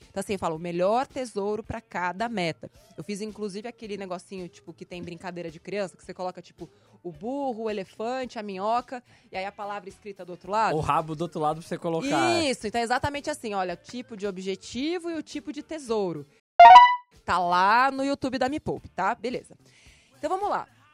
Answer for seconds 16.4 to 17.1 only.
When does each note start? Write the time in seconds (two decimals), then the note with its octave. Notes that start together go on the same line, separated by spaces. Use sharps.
16.59 F5
16.65 A#5
16.70 F#5
16.75 B5